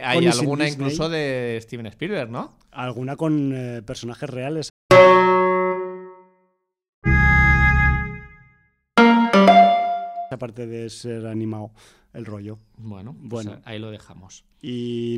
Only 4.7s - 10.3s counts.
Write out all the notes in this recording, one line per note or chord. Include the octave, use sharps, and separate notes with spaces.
F#3
D1 C2 E3 G#4
A#3
G3
F5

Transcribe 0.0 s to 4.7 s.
hay alguna Disney. incluso de Steven Spielberg, ¿no? Alguna con eh, personajes reales,